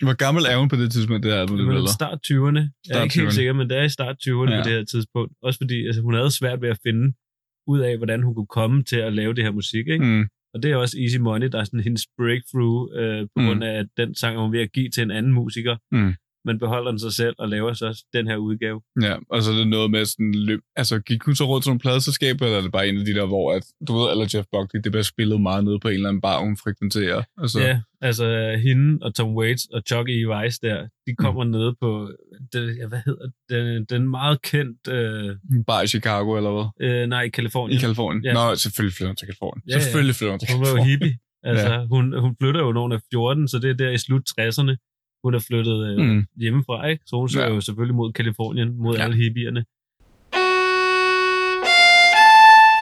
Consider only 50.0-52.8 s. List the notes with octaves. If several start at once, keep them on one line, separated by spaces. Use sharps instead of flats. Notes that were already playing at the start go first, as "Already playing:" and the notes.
F#4
F5
A5